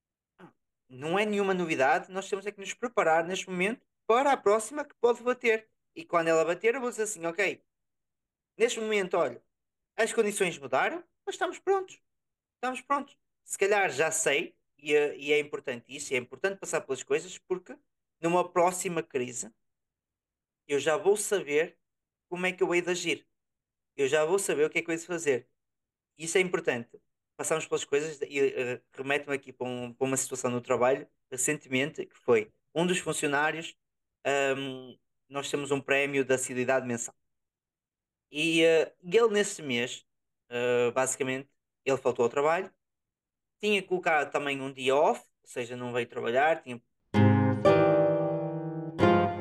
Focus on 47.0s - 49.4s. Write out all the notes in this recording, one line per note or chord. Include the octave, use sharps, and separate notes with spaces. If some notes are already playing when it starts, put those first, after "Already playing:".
G#2 C3
D#3 E3 G4 D5
G2 F3 G#3 F4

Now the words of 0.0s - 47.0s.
não é nenhuma novidade. Nós temos é que nos preparar neste momento para a próxima que pode bater. E quando ela bater, eu vou dizer assim: ok, neste momento, olha, as condições mudaram, mas estamos prontos. Estamos prontos. Se calhar já sei, e é, e é importante isso, e é importante passar pelas coisas, porque numa próxima crise eu já vou saber como é que eu hei de agir. Eu já vou saber o que é que eu hei de fazer. Isso é importante. Passamos pelas coisas e eh, remete-me aqui para, um- para uma situação no trabalho recentemente, que foi um dos funcionários, ahm, nós temos um prémio da assiduidade mensal. E eh, ele nesse mês, eh, basicamente, ele faltou ao trabalho, tinha colocado também um dia off, ou seja, não veio trabalhar, tinha,